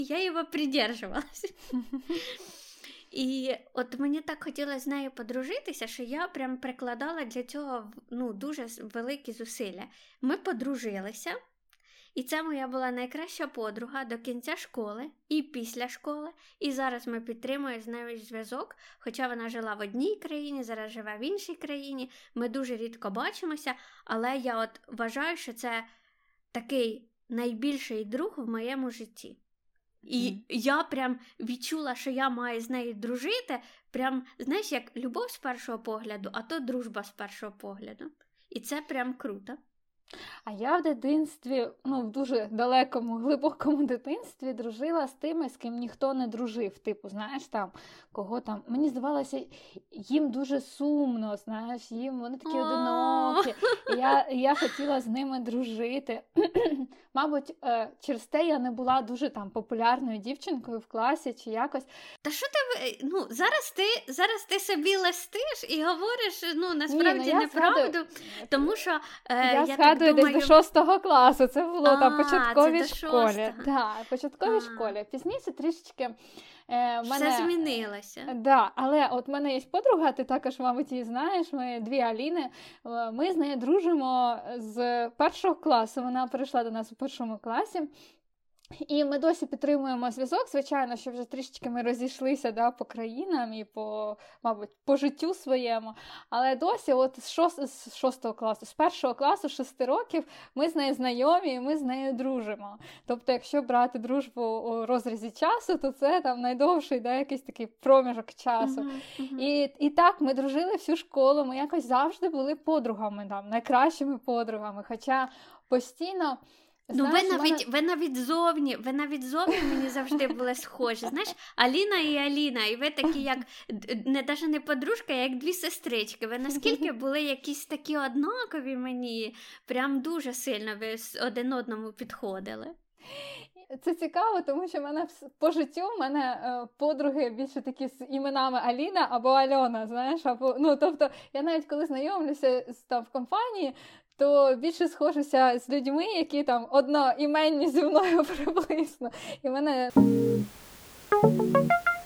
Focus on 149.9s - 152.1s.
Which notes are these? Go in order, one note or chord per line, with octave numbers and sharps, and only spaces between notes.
B2 G#3 C#4 A#4
G#4
D#3 F#3 A#3 A4
A4
C#5
F5
F5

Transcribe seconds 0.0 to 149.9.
я його придержувалася. І от мені так хотілося з нею подружитися, що я прям прикладала для цього ну, дуже великі зусилля. Ми подружилися. І це моя була найкраща подруга до кінця школи і після школи. І зараз ми підтримуємо з нею зв'язок. Хоча вона жила в одній країні, зараз живе в іншій країні. Ми дуже рідко бачимося, але я от вважаю, що це такий найбільший друг в моєму житті. І mm. я прям відчула, що я маю з нею дружити. Прям, знаєш, як любов з першого погляду, а то дружба з першого погляду. І це прям круто. А я в дитинстві, ну в дуже далекому, глибокому дитинстві дружила з тими, з ким ніхто не дружив. Типу, знаєш, там кого там. Мені здавалося, їм дуже сумно, знаєш, їм вони такі одинокі. Я я хотіла з ними дружити. Мабуть, е, через те я не була дуже там популярною дівчинкою в класі чи якось. Та що ти е, ну зараз ти зараз ти собі листиш і говориш ну насправді Ні, ну, неправду, згадую... тому що е, я, я згадую думаю... десь до шостого класу. Це було а, там початковій школі. Да, початковій школі. Пізніше трішечки. Е, мене... Все змінилося. Да, Але от в мене є подруга, ти також, мабуть, її знаєш. Ми дві Аліни. Е, ми з нею дружимо з першого класу. Вона прийшла до нас у першому класі. І ми досі підтримуємо зв'язок. Звичайно, що вже трішечки ми розійшлися да, по країнам і по, мабуть, по життю своєму. Але досі, от з шост, з шостого класу, з першого класу, шести років, ми з нею знайомі і ми з нею дружимо. Тобто, якщо брати дружбу у розрізі часу, то це там найдовший да, якийсь такий проміжок часу. Uh-huh, uh-huh. І і так, ми дружили всю школу, ми якось завжди були подругами, там, найкращими подругами. Хоча постійно. Ну, ви навіть мене... ви навіть зовні, ви навіть зовні мені завжди були схожі. Знаєш, Аліна і Аліна, і ви такі, як не навіть не подружка, а як дві сестрички. Ви наскільки були якісь такі однакові мені, прям дуже сильно ви один одному підходили. Це цікаво, тому що в мене по життю в мене е, подруги більше такі з іменами Аліна або Альона. Знаєш, або ну тобто я навіть коли знайомлюся там в компанії, то більше схожуся з людьми, які там одноіменні зі мною приблизно. І мене,